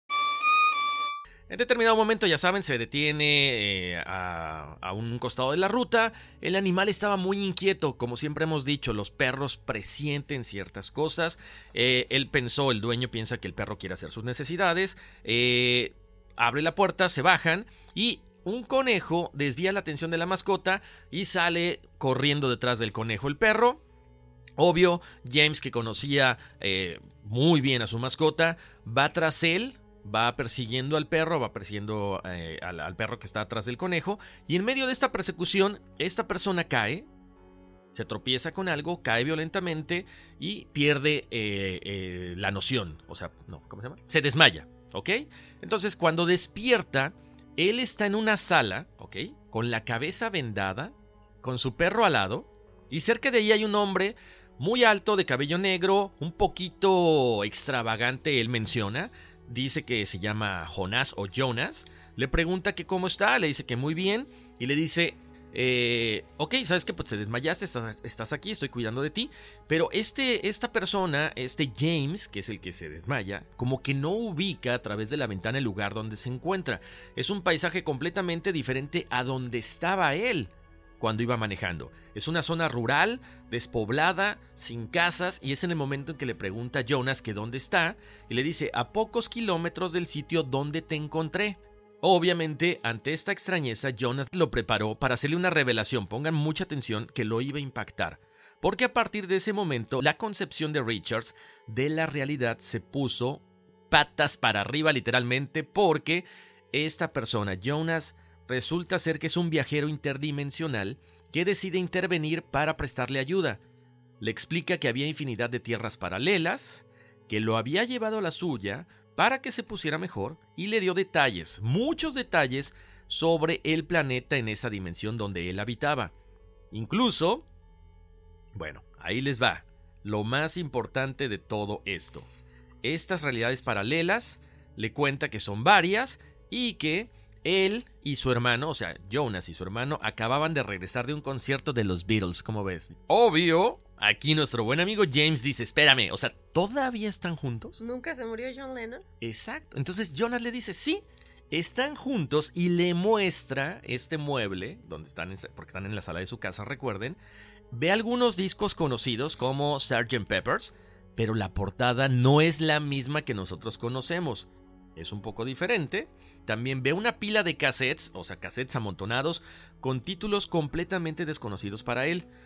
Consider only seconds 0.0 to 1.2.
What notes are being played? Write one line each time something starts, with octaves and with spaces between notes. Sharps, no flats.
D6
D#6
D6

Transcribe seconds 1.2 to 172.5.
En determinado momento, ya saben, se detiene eh, a, un costado de la ruta. El animal estaba muy inquieto, como siempre hemos dicho, los perros presienten ciertas cosas. Eh, él pensó, el dueño piensa que el perro quiere hacer sus necesidades. Eh, abre la puerta, se bajan y un conejo desvía la atención de la mascota y sale corriendo detrás del conejo el perro. Obvio, James, que conocía eh, muy bien a su mascota, va tras él, va persiguiendo al perro, va persiguiendo eh, al, perro que está atrás del conejo, y en medio de esta persecución, esta persona cae, se tropieza con algo, cae violentamente y pierde eh, la noción, o sea, no, ¿cómo se llama? Se desmaya, ¿ok? Entonces, cuando despierta, él está en una sala, ¿ok? Con la cabeza vendada, con su perro al lado, y cerca de ahí hay un hombre muy alto, de cabello negro, un poquito extravagante, él menciona. Dice que se llama Jonás o Jonas. Le pregunta que cómo está, le dice que muy bien, y le dice, eh, ok, sabes que pues te desmayaste, estás, aquí, estoy cuidando de ti. Pero este, esta persona, este James, que es el que se desmaya, como que no ubica a través de la ventana el lugar donde se encuentra. Es un paisaje completamente diferente a donde estaba él cuando iba manejando. Es una zona rural, despoblada, sin casas, y es en el momento en que le pregunta a Jonas que dónde está, y le dice a pocos kilómetros del sitio donde te encontré. Obviamente, ante esta extrañeza, Jonas lo preparó para hacerle una revelación, pongan mucha atención, que lo iba a impactar. Porque a partir de ese momento, la concepción de Richards de la realidad se puso patas para arriba literalmente, porque esta persona, Jonas, resulta ser que es un viajero interdimensional que decide intervenir para prestarle ayuda. Le explica que había infinidad de tierras paralelas, que lo había llevado a la suya, para que se pusiera mejor y le dio detalles, muchos detalles, sobre el planeta en esa dimensión donde él habitaba. Incluso, bueno, ahí les va, lo más importante de todo esto. Estas realidades paralelas le cuenta que son varias y que él y su hermano, o sea, Jonas y su hermano, acababan de regresar de un concierto de los Beatles, como ves. Obvio, Aquí nuestro buen amigo James dice, espérame, o sea, ¿todavía están juntos? ¿Nunca se murió John Lennon? Exacto. Entonces Jonas le dice, sí, están juntos y le muestra este mueble, donde están, porque están en la sala de su casa, recuerden. Ve algunos discos conocidos como Sgt. Peppers, pero la portada no es la misma que nosotros conocemos. Es un poco diferente. También ve una pila de cassettes, o sea, cassettes amontonados, con títulos completamente desconocidos para él.